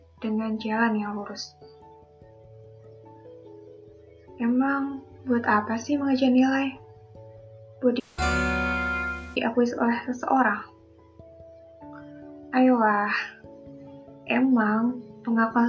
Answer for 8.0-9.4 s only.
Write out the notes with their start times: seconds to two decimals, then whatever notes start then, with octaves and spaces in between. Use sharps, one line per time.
8.19 D2 F#3 B3 F4 F#4 D5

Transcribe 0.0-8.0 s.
dengan jalan yang lurus. Emang buat apa sih mengejar nilai? Buat